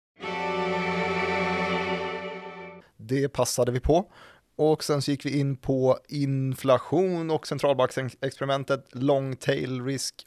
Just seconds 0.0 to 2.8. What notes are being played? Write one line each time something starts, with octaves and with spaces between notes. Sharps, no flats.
F2 F#3 F#4 G4 A4 D5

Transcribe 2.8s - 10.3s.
det passade vi på. Och sen så gick vi in på inflation och centralbanksexperimentet, long tail risk